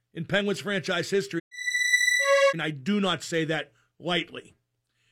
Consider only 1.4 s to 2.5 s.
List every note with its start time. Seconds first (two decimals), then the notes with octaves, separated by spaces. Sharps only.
1.51 B6
2.19 C#5